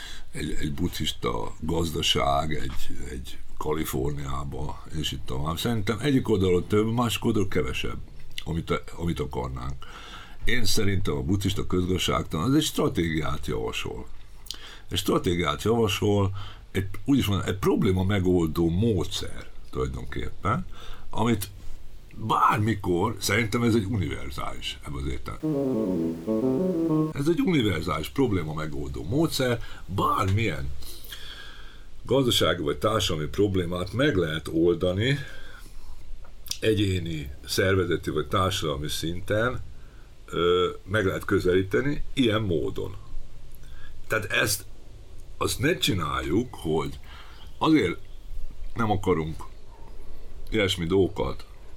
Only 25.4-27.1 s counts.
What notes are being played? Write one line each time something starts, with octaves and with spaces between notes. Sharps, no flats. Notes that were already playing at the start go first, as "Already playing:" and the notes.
D#3
C#3
C3
A2
F#2
E2
A2
C3
F#3
E3
D#3